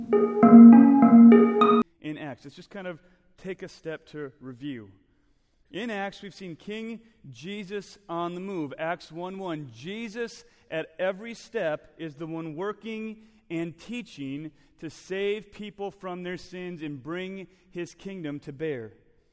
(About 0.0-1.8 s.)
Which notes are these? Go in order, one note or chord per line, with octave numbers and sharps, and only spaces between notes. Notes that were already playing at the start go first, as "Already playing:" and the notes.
Already playing: A#3
G#4
A#3
C#4
A#3
G#4
A#3 D#6